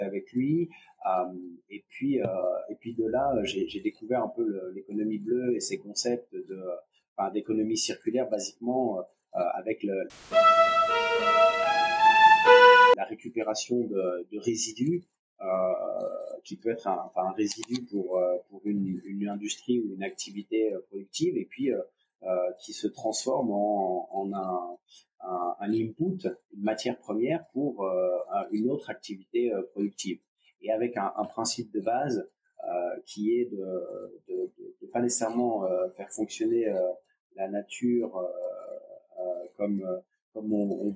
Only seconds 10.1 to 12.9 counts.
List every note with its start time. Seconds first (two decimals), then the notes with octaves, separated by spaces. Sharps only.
10.33 E5
10.91 A#4
11.21 E5
11.67 G#5
12.01 A5
12.45 B4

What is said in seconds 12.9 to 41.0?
la récupération de, de résidus. Euh, qui peut être un, enfin, un résidu pour pour une, une industrie ou une activité productive et puis euh, qui se transforme en, en un, un, un, input, une matière première pour euh, une autre activité euh, productive. Et avec un, un principe de base qui est de, de, de, pas nécessairement faire fonctionner la nature comme comme on,